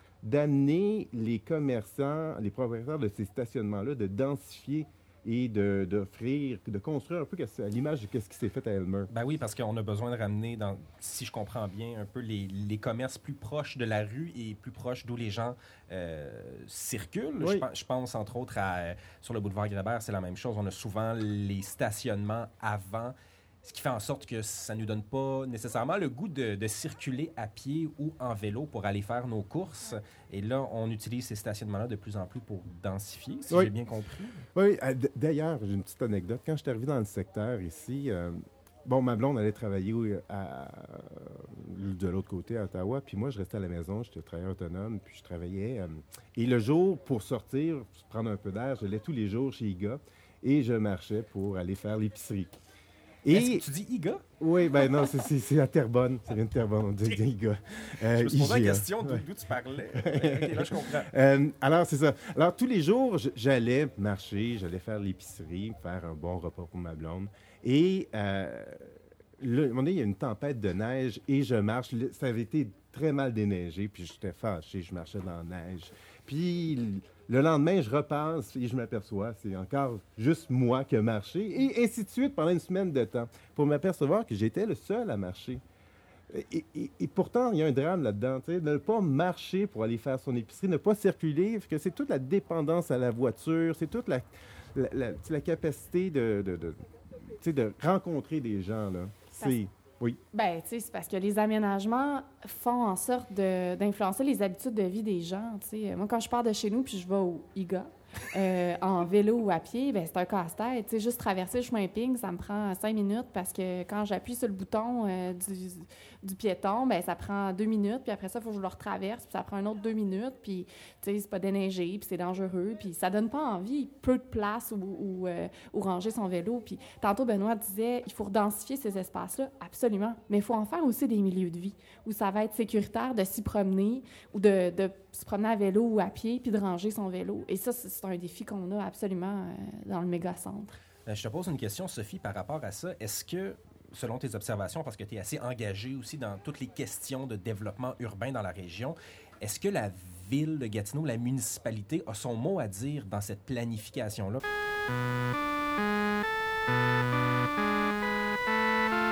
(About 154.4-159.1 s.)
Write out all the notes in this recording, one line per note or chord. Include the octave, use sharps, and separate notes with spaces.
G#4
B2
D4
G#3
A4
B2
D4
G#3
B4
A3
F4